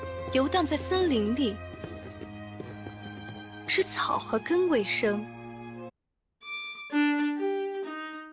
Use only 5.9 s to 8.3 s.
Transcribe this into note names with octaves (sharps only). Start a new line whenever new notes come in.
D6
D4
G4
D#4